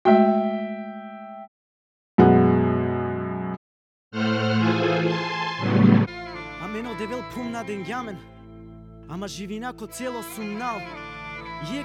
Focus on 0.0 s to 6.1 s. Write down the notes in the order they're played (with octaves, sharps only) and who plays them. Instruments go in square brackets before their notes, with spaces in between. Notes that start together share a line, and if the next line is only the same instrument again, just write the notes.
[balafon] G#3 A3 F#4 [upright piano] E5 G5
[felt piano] F#2 B2 G#3 B3
[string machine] A2 A3 C5 F#5 F6
E3 F4 G#4 A4 C5 G#5
G#5 A5 C6
A2 C#3 F#3 G3 A3 B3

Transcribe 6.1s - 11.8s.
a meno devel pumna den jamen, ama živina ko celo sumnal, je